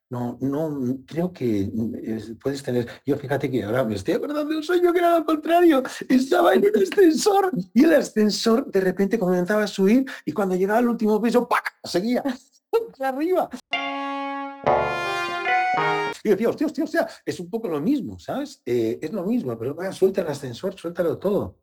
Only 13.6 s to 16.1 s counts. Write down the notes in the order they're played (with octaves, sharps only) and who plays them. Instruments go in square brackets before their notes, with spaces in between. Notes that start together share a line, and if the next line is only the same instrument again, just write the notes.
[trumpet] C#4 [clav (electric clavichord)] F5 G5
[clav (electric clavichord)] D2 B2 [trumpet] F4
[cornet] G4
[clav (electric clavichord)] F4 B4 [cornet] F#5
[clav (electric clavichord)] D#3 D#4 [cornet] G#4 [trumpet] A#4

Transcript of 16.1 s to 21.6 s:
Y decía, hostia, hostia, hostia, es un poco lo mismo, ¿sabes? Eh, es lo mismo, pero vaya, suelta el ascensor, suéltalo todo.